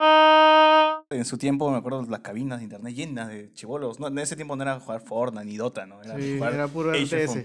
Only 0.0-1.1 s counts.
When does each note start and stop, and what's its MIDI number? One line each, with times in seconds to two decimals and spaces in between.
0.01 0.94 63